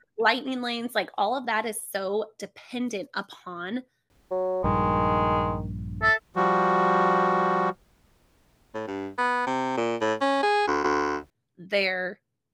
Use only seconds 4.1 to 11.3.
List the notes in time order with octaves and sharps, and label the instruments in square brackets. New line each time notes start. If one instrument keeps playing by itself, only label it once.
[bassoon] F#3
[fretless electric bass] A#1 G2 [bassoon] D#3 [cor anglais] G#3
[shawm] A4 [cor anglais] E5
[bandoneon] F3 G3 F#4
[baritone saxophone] A2
G2
B3
C3
A#2
A2
C#4
G#4
D2
D2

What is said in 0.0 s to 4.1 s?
lightning lanes, like all of that is so dependent upon